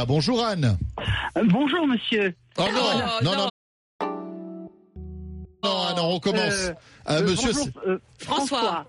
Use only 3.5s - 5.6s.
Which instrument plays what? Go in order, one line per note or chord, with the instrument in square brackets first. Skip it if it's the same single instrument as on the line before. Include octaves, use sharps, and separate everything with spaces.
[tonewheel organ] F#3 E4 [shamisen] G#3 D4 G4
[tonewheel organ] D#2 F#3